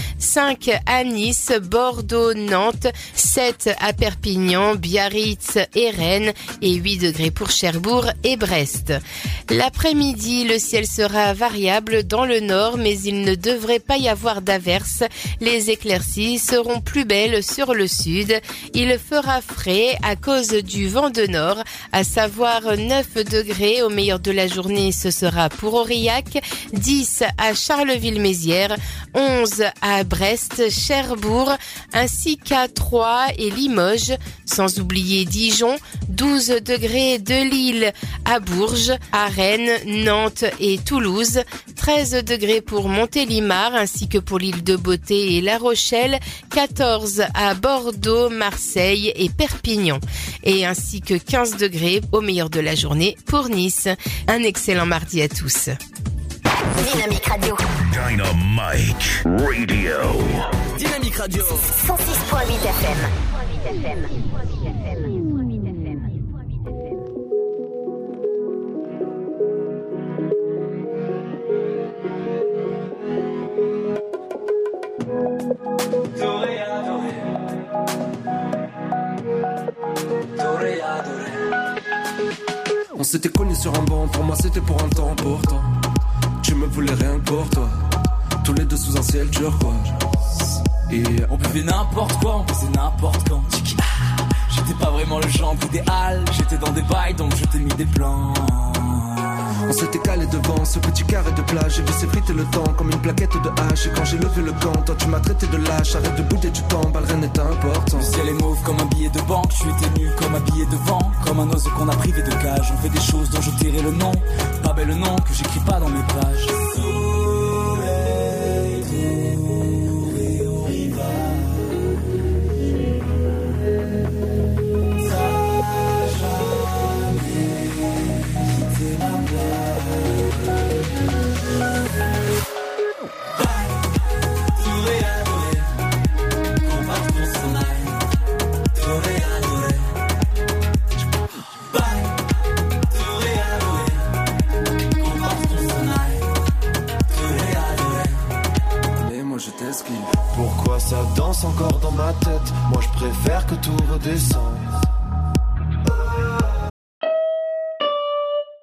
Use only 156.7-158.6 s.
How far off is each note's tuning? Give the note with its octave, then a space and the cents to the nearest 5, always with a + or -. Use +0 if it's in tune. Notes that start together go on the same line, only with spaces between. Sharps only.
E5 -45
D5 -15